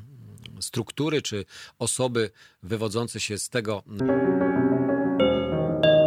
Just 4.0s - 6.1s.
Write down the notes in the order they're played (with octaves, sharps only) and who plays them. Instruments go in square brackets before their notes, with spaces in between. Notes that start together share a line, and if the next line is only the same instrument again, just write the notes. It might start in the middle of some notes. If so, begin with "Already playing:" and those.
Already playing: [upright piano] C3
C#4
F#3
C#4
C3
C3
C#4
F#3
[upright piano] E1 [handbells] C5
[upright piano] E1
D#3
D#3
[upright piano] D#3 [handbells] D#5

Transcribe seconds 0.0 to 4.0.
struktury czy osoby wywodzące się z tego